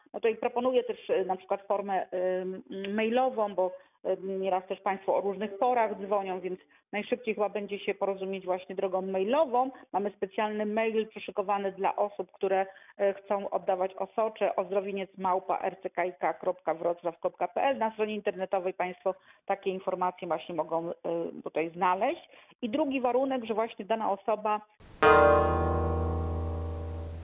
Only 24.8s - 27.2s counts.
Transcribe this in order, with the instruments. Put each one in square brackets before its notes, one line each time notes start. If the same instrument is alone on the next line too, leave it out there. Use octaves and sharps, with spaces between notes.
[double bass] E2 [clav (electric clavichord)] D#3 [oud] G3 F4 C5 [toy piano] A4 F#5